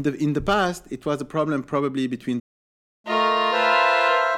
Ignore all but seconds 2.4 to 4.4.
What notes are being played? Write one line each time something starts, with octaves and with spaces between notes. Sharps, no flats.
A3 F4 A#4 D#5
B4 C5 E5 A5 F6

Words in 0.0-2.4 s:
the in the past, it was a problem probably between